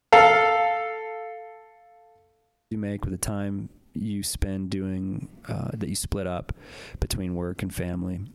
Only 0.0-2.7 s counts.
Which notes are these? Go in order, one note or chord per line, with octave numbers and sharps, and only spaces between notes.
A4 F5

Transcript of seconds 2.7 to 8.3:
you make, with the time you spend doing uh, that you split up between work and family,